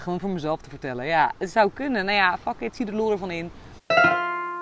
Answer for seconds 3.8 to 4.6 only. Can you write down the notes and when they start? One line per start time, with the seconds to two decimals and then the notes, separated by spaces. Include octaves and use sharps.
3.90 E5
3.97 F5
4.04 F4
4.11 F5